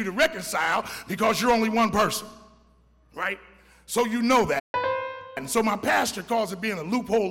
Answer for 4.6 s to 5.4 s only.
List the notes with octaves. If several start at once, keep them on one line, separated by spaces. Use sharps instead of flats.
B4
C5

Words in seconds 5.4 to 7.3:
And so my pastor calls it being a loophole